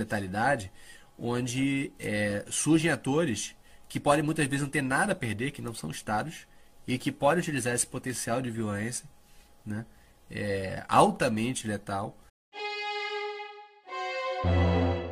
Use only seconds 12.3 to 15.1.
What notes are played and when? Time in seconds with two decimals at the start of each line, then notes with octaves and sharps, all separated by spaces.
12.55 G#4
13.87 F#4 C5
14.44 F2 B3 C#4 E5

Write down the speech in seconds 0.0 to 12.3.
letalidade, onde é, surgem atores que podem muitas vezes não ter nada a perder, que não são estados, e que podem utilizar esse potencial de violência né, é, altamente letal